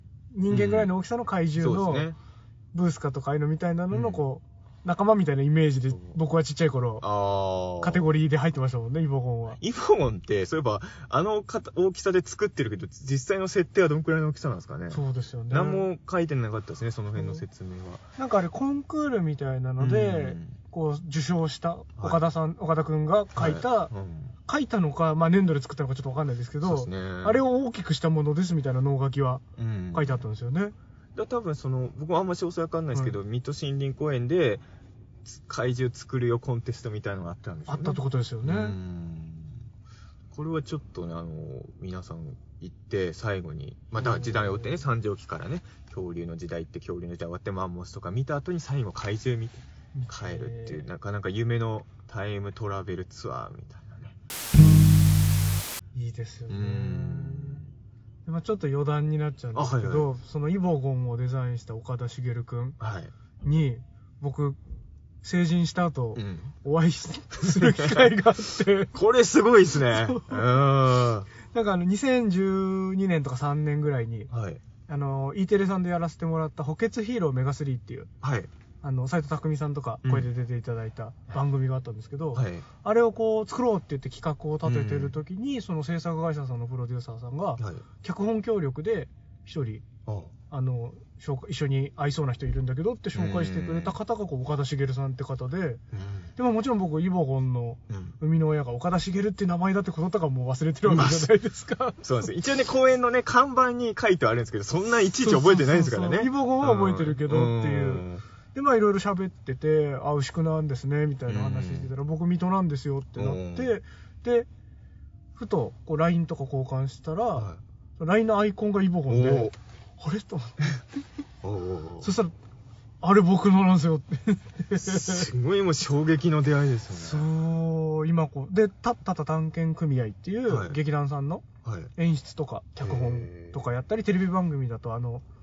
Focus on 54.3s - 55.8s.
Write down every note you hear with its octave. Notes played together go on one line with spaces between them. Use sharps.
G1 D#3